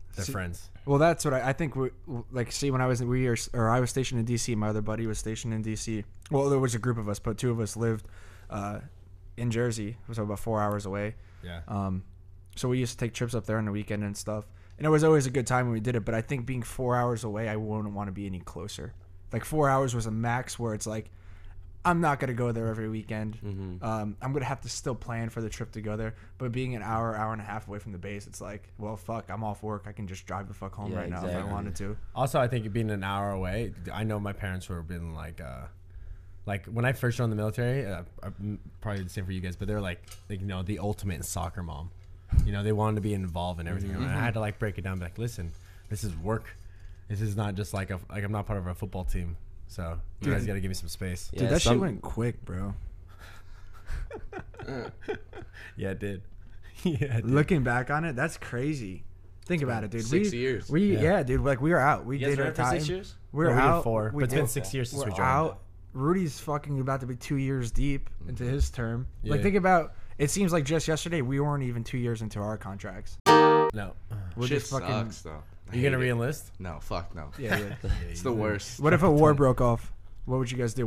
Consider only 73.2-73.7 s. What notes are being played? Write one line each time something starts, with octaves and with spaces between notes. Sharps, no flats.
D#3 A#3 D#4 G4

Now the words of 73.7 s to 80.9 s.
No, We're Shit just fucking. sucks though. I you gonna it. reenlist? No, fuck no. Yeah, yeah. It's the worst. what if a war broke off? What would you guys do?